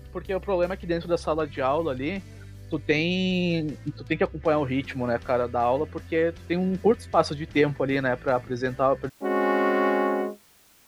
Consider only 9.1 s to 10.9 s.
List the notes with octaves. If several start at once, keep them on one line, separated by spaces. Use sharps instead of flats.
G#3 C4 C#4 F#4